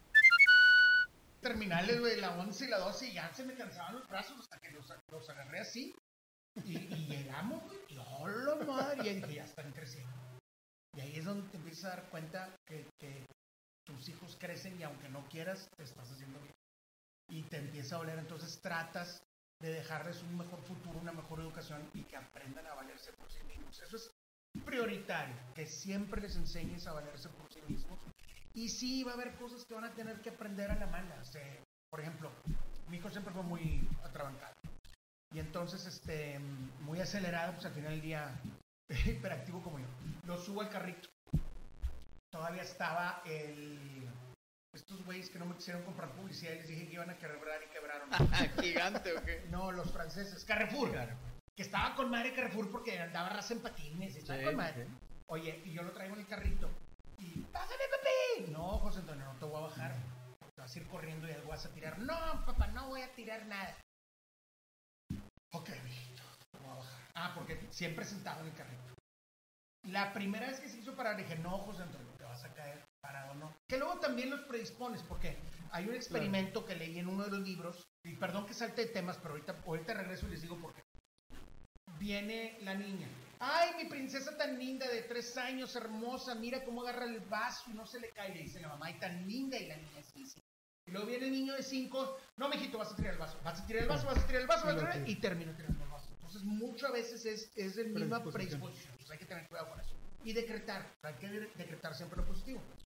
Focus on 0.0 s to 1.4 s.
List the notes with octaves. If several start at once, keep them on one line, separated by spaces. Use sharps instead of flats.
A6
C7
F6
C#7
F#6